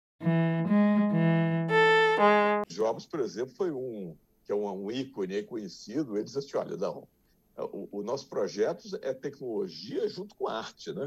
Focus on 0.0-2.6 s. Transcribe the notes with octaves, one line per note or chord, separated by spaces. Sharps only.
E3
G#3
E3
A4
G#3